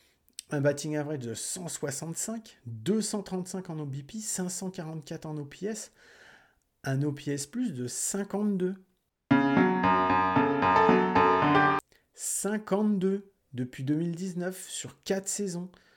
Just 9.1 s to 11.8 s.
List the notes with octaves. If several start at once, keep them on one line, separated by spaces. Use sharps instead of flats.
C#3
F#3
F#2
F#2
C#3 A4
F#2
A4
F#3
F#2 A4
D3
G4